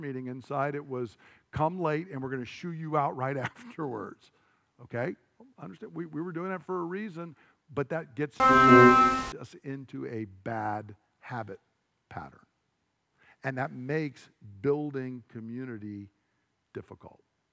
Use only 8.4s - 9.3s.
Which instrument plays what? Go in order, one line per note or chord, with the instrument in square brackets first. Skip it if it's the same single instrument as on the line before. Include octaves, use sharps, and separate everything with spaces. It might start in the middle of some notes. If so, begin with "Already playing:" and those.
Already playing: [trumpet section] C4
[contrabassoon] C3
B2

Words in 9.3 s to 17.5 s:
us into a bad habit pattern. And that makes building community difficult.